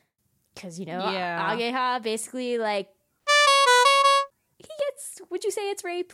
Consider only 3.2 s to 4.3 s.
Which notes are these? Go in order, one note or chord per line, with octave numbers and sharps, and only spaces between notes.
D5
C#5
B4
C#5
C#5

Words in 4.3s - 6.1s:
he gets would you say it's rape?